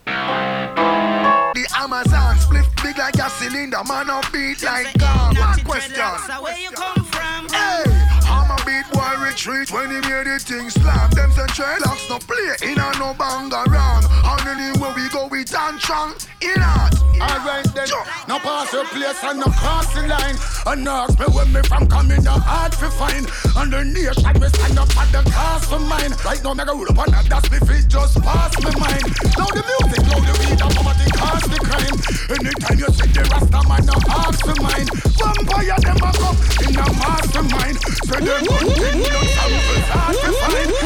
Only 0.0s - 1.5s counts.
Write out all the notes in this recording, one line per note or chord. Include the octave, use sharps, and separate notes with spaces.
C2
C4 G#4
G#2 E3 C5
C5 C#5 A5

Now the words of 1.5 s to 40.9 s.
the Amazon. Split big like a cylinder, man, a beat like God. One question. Where you come from? Hey, I'm a beat boy retreat when he hear the thing slap. Them say dreadlocks no play in a no bang around. And anywhere we go, we dance strong in art. Alright then, no pass your place and no cross the line. And ask me where me from coming, no hard to find. And the nation me stand up at the cost of mine. Right now, me go roll up on that, that's me feet just pass me mind. Now the music, now the weed, and poverty cause the crime. Anytime you see the Rasta man, no ask for mine. Vampire them a come in a mastermind. So they continue samples hard to find.